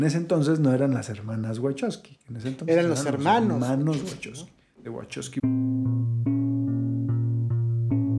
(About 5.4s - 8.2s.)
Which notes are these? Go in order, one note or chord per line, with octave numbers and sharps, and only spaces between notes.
A#2 C4
A#2
A#2 C#4
A#2
A#2
A#2
A2 C#4